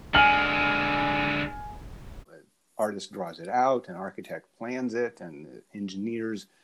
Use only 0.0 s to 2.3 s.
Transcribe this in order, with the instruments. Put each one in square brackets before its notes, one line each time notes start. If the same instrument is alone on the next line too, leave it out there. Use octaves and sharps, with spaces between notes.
[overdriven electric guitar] D3 G#3 [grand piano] G#5 F6 F#7